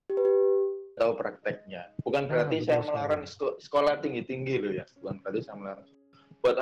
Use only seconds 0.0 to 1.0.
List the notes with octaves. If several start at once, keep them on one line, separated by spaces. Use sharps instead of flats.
G4
B4
G4